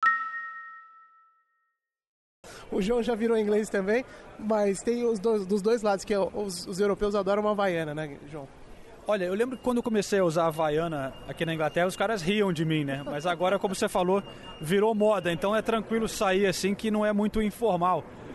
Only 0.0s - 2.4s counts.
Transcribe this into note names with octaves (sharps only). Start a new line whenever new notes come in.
E6 A#6